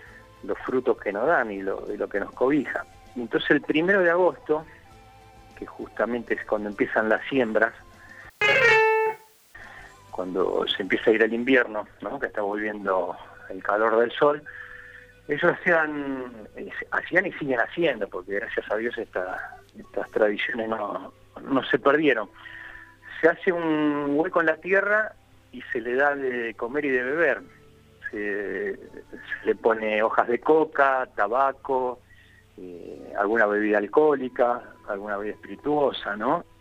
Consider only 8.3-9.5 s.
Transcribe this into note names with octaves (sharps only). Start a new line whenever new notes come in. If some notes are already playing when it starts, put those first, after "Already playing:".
G#4
C#5
C5
A#4
A4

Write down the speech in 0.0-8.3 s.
los frutos que nos dan y lo, y lo que nos cobija. Entonces el primero de agosto, que justamente es cuando empiezan las siembras,